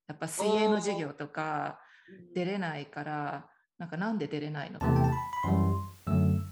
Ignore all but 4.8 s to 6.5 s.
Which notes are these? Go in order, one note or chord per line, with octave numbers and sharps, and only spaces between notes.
E2 C3 E3 A3 A5
G5
A5
B5
B5
F#2 E3 G3 C6
F#2 D3 F#3 A3 E6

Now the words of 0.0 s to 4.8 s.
やっぱ水泳の授業とか出れないから。なんかなんで出れないの？